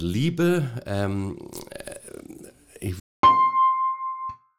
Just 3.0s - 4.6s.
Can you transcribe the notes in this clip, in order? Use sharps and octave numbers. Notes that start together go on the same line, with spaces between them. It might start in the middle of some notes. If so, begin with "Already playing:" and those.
C6